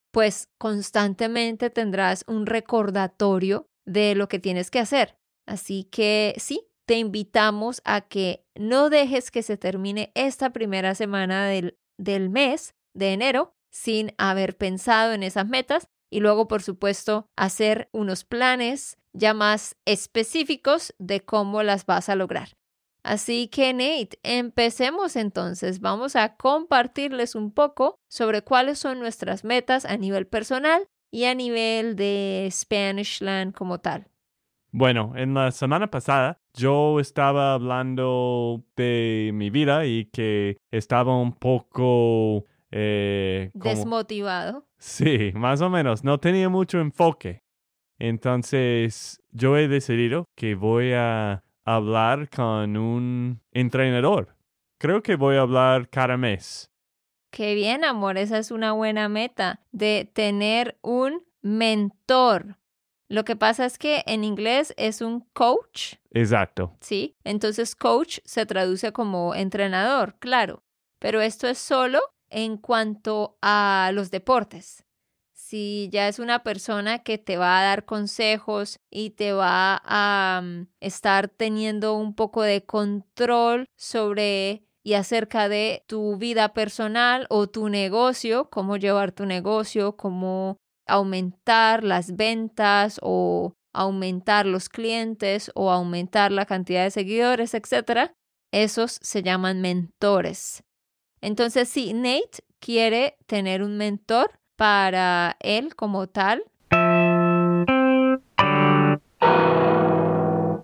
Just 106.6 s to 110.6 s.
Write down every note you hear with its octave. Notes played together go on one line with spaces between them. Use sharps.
F3 E5
C4
D3 F#3 G3 D5 B5
G#2 E3 F#4 A#4 B4 A#5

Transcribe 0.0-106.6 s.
pues constantemente tendrás un recordatorio de lo que tienes que hacer. Así que sí, te invitamos a que no dejes que se termine esta primera semana del, del mes de enero sin haber pensado en esas metas y luego, por supuesto, hacer unos planes ya más específicos de cómo las vas a lograr. Así que Nate, empecemos entonces. Vamos a compartirles un poco sobre cuáles son nuestras metas a nivel personal y a nivel de Spanishland como tal. Bueno, en la semana pasada yo estaba hablando de mi vida y que estaba un poco... Eh, Desmotivado. Sí, más o menos. No tenía mucho enfoque. Entonces, yo he decidido que voy a hablar con un entrenador. Creo que voy a hablar cada mes. Qué bien, amor, esa es una buena meta de tener un mentor. Lo que pasa es que en inglés es un coach. Exacto. Sí, entonces coach se traduce como entrenador, claro, pero esto es solo en cuanto a los deportes si ya es una persona que te va a dar consejos y te va a mm, estar teniendo un poco de control sobre y acerca de tu vida personal o tu negocio, cómo llevar tu negocio, cómo aumentar las ventas o aumentar los clientes o aumentar la cantidad de seguidores, etc. Esos se llaman mentores. Entonces, sí, Nate quiere tener un mentor para él como tal.